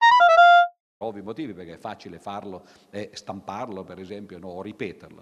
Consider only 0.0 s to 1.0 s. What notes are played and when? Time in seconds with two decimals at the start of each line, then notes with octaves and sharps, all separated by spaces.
0.03 A#5
0.11 B5
0.20 F5
0.29 E5
0.38 F5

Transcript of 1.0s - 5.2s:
ovvi motivi, perché è facile farlo, eh, stamparlo per esempio, no? o ripeterlo.